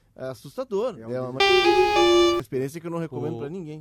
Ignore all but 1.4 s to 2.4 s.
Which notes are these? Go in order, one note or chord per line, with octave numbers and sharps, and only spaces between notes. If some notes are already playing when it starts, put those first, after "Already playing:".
Already playing: G4
F#4
F4 G#4
F#4
F4 D5